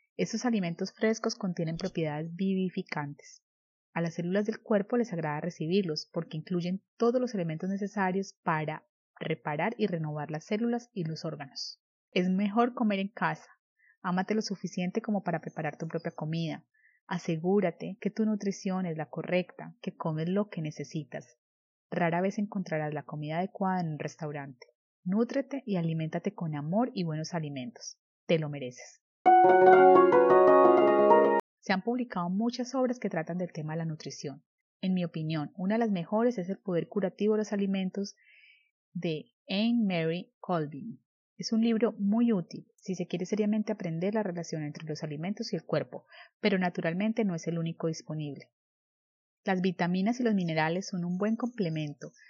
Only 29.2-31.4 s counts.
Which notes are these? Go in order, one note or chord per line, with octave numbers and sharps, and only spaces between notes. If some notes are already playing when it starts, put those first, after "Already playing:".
F4 F#5
F#3
F#5
F#3
F#5
F5
C#4
F4 C#5
F#3 B4
F#3 D#5
C#4 D#5
F4 F5
G#3 F5
D#5
G#3
A#4
C#4
D#5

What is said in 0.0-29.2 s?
Estos alimentos frescos contienen propiedades vivificantes. A las células del cuerpo les agrada recibirlos porque incluyen todos los elementos necesarios para reparar y renovar las células y los órganos. Es mejor comer en casa, Ámate lo suficiente como para preparar tu propia comida. Asegúrate que tu nutrición es la correcta, que comes lo que necesitas. Rara vez encontrarás la comida adecuada en un restaurante. Nútrete y aliméntate con amor y buenos alimentos. Te lo mereces.